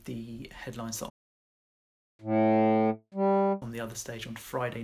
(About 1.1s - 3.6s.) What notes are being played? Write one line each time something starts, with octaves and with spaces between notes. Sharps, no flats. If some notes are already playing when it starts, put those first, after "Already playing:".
A2
G3